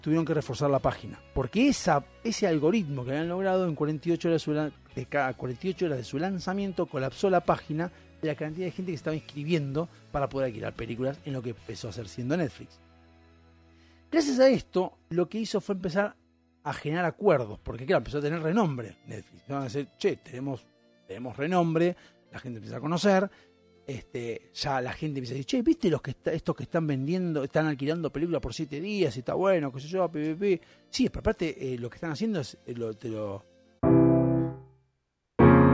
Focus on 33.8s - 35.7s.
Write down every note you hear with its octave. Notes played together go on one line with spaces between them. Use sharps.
C2 C3 E3
F2 C#3 F3 A#3 C#4